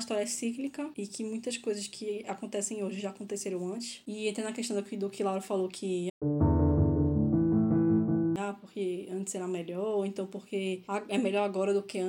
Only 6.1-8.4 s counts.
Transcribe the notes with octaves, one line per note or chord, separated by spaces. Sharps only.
D3
E2
D3
E2
D3
A2
E3
A2
E3
A2
E3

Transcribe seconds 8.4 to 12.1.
ah, porque antes era melhor, então porque é melhor agora do que